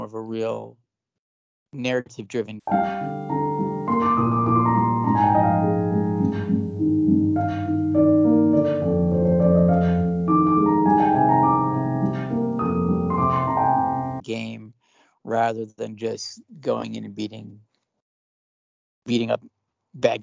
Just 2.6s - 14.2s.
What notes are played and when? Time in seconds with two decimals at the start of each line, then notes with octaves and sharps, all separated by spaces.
2.67 G5
2.71 G3 F5
3.01 D3
3.29 D3 A#5
3.59 G3
3.87 A#3 C6
4.02 D6
4.17 A#2 D#6
4.31 D6
4.46 A#2 D6
4.55 C6
4.65 A#5
4.75 G3 C6
5.04 G#2 A#5
5.15 G#5
5.24 G5
5.34 F3 D#5
5.43 F5
5.62 G#3
5.91 G#3
6.20 G2
6.49 G2
6.79 D#3
7.08 G2
7.36 D#3 F5
7.66 D#3
7.95 D#3 D5
8.24 A#3
8.53 D3 D5
8.82 F2
9.11 F3 C5
9.25 C5
9.40 F2 D5
9.55 D#5
9.69 F2 F5
9.98 F2
10.27 D#3 D6
10.47 D6
10.57 G#3
10.66 A#5
10.85 G3 G#5
11.00 G5
11.14 C3 G#5
11.29 A#5
11.43 C3 D6
11.72 C3
12.02 G3
12.30 A#3
12.59 F2 D#6
12.88 G3
13.10 C6
13.18 C3 D6
13.33 C6
13.47 C3 A#5
13.57 G5
13.61 G#5
13.76 C3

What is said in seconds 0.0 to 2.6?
of a real narrative-driven